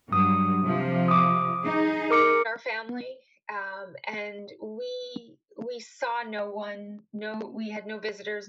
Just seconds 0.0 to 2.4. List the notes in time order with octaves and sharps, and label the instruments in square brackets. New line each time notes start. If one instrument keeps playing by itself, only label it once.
[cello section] G2 F#3 [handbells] D#6
[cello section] C3 F3
[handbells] D6 D#6
[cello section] D#4 G#4
[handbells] A#4 D6 C#7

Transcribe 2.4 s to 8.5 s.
our family um, and we we saw no one no we had no visitors